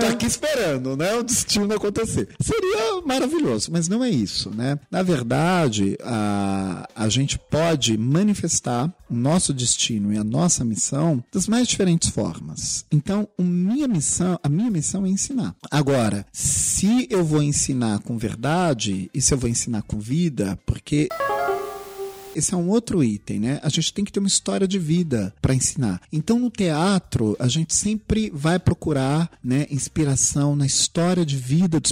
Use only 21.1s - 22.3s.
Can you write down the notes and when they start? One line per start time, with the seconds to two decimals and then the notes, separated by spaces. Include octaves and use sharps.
21.11 E5
21.20 C#5
21.29 G#4
21.39 F5
21.48 G4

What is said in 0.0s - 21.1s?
Tô aqui esperando, né? O destino acontecer. Seria maravilhoso, mas não é isso, né? Na verdade, a, a gente pode manifestar o nosso destino e a nossa missão das mais diferentes formas. Então, a minha missão, a minha missão é ensinar. Agora, se eu vou ensinar com verdade e se eu vou ensinar com vida, porque